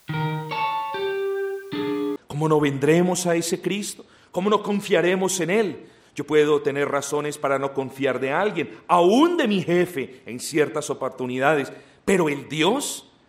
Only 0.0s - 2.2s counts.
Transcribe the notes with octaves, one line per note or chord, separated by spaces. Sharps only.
D#3 A#4
C#5 A5
G4
D4 G#4